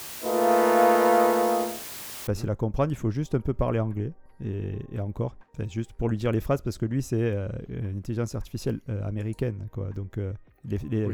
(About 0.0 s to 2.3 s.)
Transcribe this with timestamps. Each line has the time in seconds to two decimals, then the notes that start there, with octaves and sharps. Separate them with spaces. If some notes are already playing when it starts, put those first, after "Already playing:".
0.24 A3 A#3 D#4 F4 G#4 B4